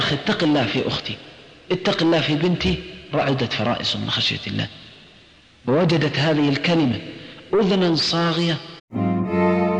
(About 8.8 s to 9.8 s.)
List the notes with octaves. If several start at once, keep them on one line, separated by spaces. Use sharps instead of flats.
G#2 F#3 C4 F4
F#2 G#3 F4 A4 D#5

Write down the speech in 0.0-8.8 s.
أخي اتق الله في أختي اتق الله في بنتي رعدت فرائص من خشية الله. ووجدت هذه الكلمة أذنا صاغية